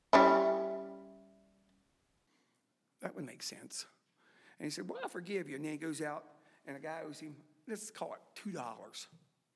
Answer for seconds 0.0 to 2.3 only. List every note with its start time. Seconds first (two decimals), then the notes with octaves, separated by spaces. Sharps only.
0.13 G3 C#4 E4